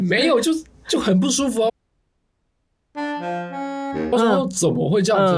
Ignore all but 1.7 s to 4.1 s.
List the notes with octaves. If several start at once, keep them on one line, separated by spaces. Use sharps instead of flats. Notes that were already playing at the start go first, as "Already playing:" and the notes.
D4
F3
C#4
D#2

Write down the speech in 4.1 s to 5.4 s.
我想说怎么会这样子？